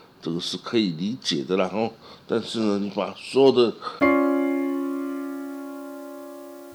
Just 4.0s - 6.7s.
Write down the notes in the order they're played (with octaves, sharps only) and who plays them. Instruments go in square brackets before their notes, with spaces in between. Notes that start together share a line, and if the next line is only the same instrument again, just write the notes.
[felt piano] C#4 F4 D5 C#6 C7